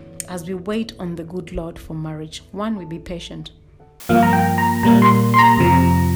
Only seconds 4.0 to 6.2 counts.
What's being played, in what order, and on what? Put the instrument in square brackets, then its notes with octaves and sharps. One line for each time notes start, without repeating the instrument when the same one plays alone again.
[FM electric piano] G2 F3 A#3 F5
A#5
G5
A#5
A#2 G3 A#3 A#5
C6
C6
A#5
F2 C3 F3